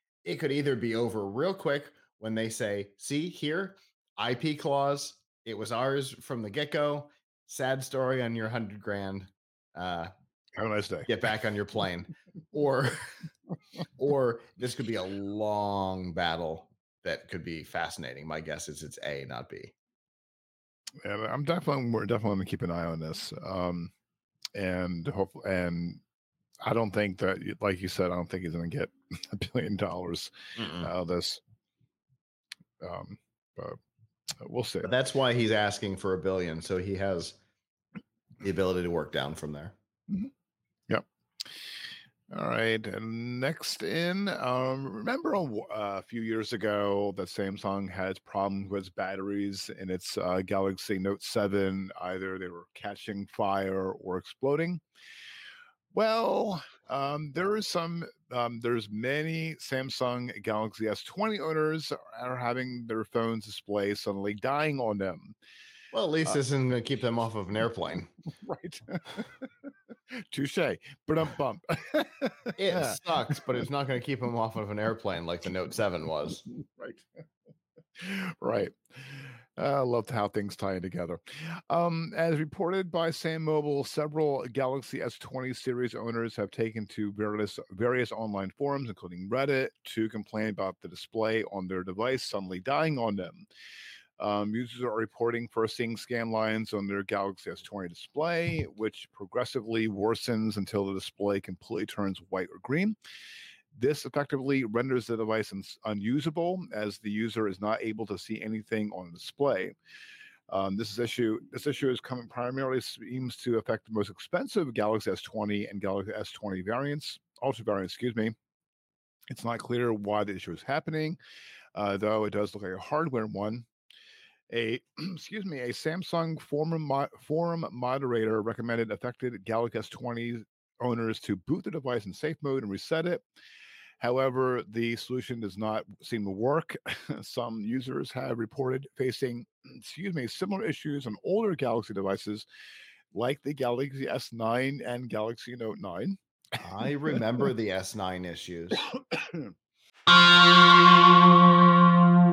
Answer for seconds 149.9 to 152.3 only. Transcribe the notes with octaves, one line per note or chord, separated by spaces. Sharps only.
F3 C#6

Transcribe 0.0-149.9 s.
it could either be over real quick when they say see here ip clause it was ours from the get-go sad story on your 100 grand uh have a nice day. get back on your plane. Or or this could be a long battle that could be fascinating my guess is it's a not b yeah i'm definitely we're definitely going to keep an eye on this um and hopefully, and I don't think that, like you said, I don't think he's going to get a billion dollars Mm-mm. out of this. Um, but we'll see. But that's why he's asking for a billion, so he has the ability to work down from there. Mm-hmm. Yep. All right. And next in, um, remember a, a, few years ago that Samsung had problems with batteries in its uh, Galaxy Note 7. Either they were catching fire or exploding. Well, um, there is some. Um, there's many Samsung Galaxy S20 owners are having their phones display suddenly dying on them. Well, at least uh, this isn't going to keep them off of an airplane. Right. Touche. Bump bump. it sucks, but it's not going to keep them off of an airplane like the Note 7 was. Right. right. I love how things tie in together. Um, as reported by SamMobile, several Galaxy S20 series owners have taken to various various online forums, including Reddit, to complain about the display on their device suddenly dying on them. Um, users are reporting first seeing scan lines on their Galaxy S20 display, which progressively worsens until the display completely turns white or green. This effectively renders the device un- unusable as the user is not able to see anything on the display. Um, this is issue. This issue is coming primarily seems to affect the most expensive Galaxy S20 and Galaxy S20 variants, Ultra variants. Excuse me. It's not clear why the issue is happening, uh, though it does look like a hardware one a excuse me a Samsung forum mo- forum moderator recommended affected Galaxy S20 owners to boot the device in safe mode and reset it. However, the solution does not seem to work. Some users have reported facing, excuse me, similar issues on older Galaxy devices like the Galaxy S9 and Galaxy Note 9. I remember the S9 issues.